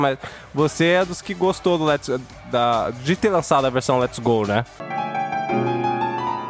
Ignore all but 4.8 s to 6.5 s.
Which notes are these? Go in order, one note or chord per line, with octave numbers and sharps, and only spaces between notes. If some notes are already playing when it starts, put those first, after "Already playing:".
Already playing: D3 F3 A#3 C#5 E5
G5
G#5
G5
G5
B2 G#3 C#4 F4 G5
G#5
G#5
A5
B5
A#5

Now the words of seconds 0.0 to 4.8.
mas você é dos que gostou do Let's. Da, de ter lançado a versão Let's Go, né?